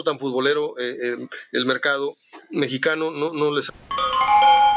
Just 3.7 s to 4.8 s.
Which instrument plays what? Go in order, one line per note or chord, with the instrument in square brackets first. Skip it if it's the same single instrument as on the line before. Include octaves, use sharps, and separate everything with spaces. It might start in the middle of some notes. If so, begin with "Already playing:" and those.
[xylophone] C#6
C5 D#6
C6
G5
G#5
C5 G#5
G#5